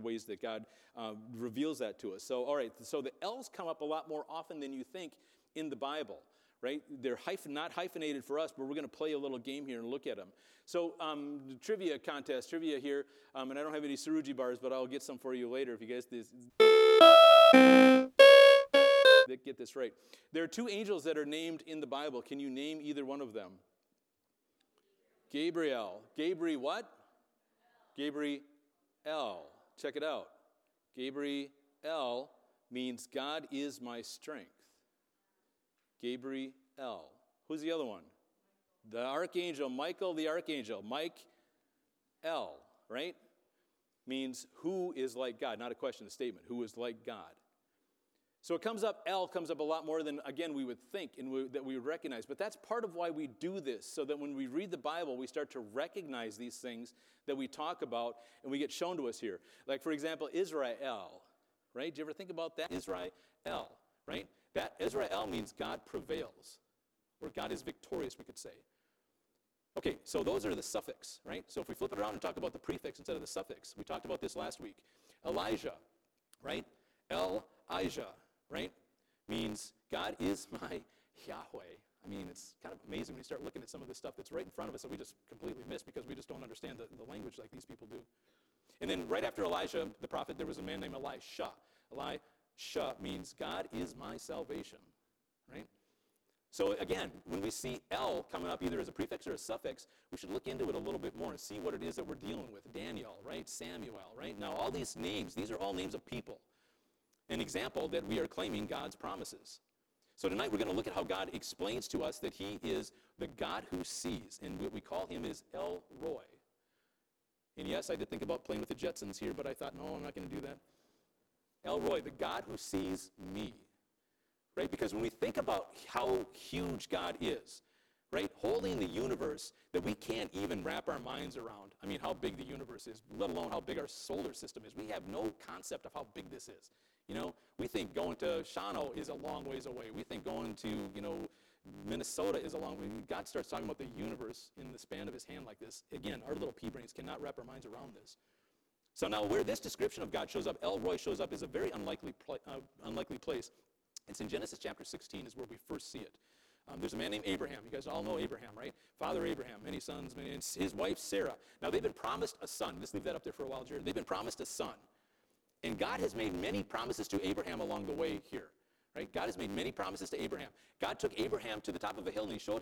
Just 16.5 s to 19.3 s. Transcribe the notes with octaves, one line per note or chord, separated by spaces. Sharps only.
A4
E5
C4
C#5
C#5
C5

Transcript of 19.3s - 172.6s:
get this right. There are two angels that are named in the Bible. Can you name either one of them? Gabriel. Gabriel what? Gabriel. Check it out. Gabriel means God is my strength. Gabriel. Who's the other one? The archangel, Michael the archangel. Mike L, right? Means who is like God. Not a question, a statement. Who is like God. So it comes up, L comes up a lot more than, again, we would think and we, that we would recognize. But that's part of why we do this, so that when we read the Bible, we start to recognize these things that we talk about and we get shown to us here. Like, for example, Israel, right? Do you ever think about that? Israel, right? That Israel means God prevails, or God is victorious, we could say. Okay, so those are the suffix, right? So if we flip it around and talk about the prefix instead of the suffix, we talked about this last week. Elijah, right? El Ijah right? Means God is my Yahweh. I mean, it's kind of amazing when you start looking at some of the stuff that's right in front of us that we just completely miss because we just don't understand the, the language like these people do. And then right after Elijah, the prophet, there was a man named Elisha. Elisha means God is my salvation, right? So again, when we see L coming up either as a prefix or a suffix, we should look into it a little bit more and see what it is that we're dealing with. Daniel, right? Samuel, right? Now, all these names, these are all names of people an example that we are claiming God's promises. So tonight we're going to look at how God explains to us that He is the God who sees, and what we call Him is El Roi. And yes, I did think about playing with the Jetsons here, but I thought, no, I'm not going to do that. El Roi, the God who sees me. Right? Because when we think about how huge God is, right? Holding the universe that we can't even wrap our minds around. I mean, how big the universe is, let alone how big our solar system is. We have no concept of how big this is. You know, we think going to Shawano is a long ways away. We think going to, you know, Minnesota is a long way. God starts talking about the universe in the span of his hand like this. Again, our little pea brains cannot wrap our minds around this. So now where this description of God shows up, El Roi shows up is a very unlikely, pl- uh, unlikely place. It's in Genesis chapter 16 is where we first see it. Um, there's a man named Abraham. You guys all know Abraham, right? Father Abraham, many sons, many, and his wife Sarah. Now they've been promised a son. Let's leave that up there for a while, Jared. They've been promised a son. And God has made many promises to Abraham along the way here. Right? God has made many promises to Abraham. God took Abraham to the top of a hill and he showed